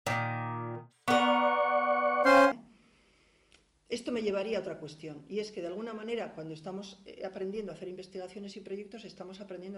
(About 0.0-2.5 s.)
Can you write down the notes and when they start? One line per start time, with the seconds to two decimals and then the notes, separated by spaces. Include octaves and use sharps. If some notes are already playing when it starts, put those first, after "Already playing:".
0.06 A#2 D#3
1.08 B3 A#4 D5 F#5 C#6
2.25 C#4 C5 F5 G5 C6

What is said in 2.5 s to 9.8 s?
¿eh? Esto me llevaría a otra cuestión, y es que de alguna manera, cuando estamos eh, aprendiendo a hacer investigaciones y proyectos, estamos aprendiendo